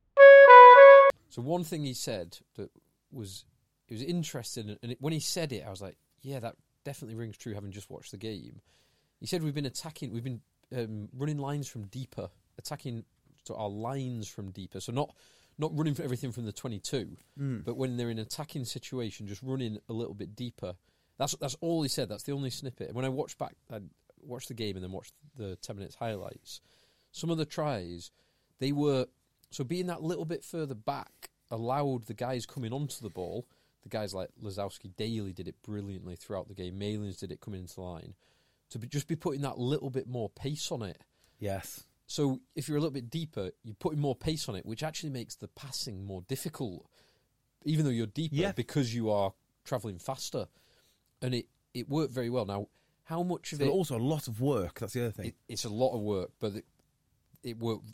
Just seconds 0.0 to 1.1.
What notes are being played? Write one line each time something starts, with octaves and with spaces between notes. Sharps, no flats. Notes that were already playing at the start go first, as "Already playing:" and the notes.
C#5
B4
C#5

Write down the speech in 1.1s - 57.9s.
So one thing he said that was it was interesting, and it, when he said it, I was like, yeah, that definitely rings true. Having just watched the game, he said we've been attacking, we've been um, running lines from deeper, attacking so our lines from deeper. So not not running for everything from the twenty two, but when they're in an attacking situation, just running a little bit deeper. That's that's all he said. That's the only snippet. And when I watched back, I watched the game and then watched the ten minutes highlights. Some of the tries, they were so being that little bit further back allowed the guys coming onto the ball. The guys like Lozowski, Daly did it brilliantly throughout the game. Malins did it coming into line to be, just be putting that little bit more pace on it. Yes. So if you're a little bit deeper, you're putting more pace on it, which actually makes the passing more difficult, even though you're deeper Yeah. because you are travelling faster. And it, it worked very well. Now, how much of But it? also a lot of work. That's the other thing. it, it's a lot of work, but it, it worked.